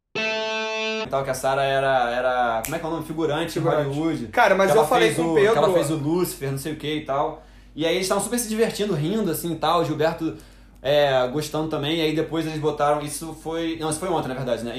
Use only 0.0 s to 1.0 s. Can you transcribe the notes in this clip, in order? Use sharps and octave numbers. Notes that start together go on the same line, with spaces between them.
A4 E5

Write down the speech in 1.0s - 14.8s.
e tal, que a Sara era, era. Como é que é o nome? Figurante, Figurante. Hollywood. Cara, mas eu falei com o, o Pedro- Que ela fez o Lúcifer, não sei o que e tal. E aí eles estavam super se divertindo, rindo assim e tal. O Gilberto é, gostando também. E aí depois eles botaram. Isso foi. Não, isso foi ontem, na verdade, né?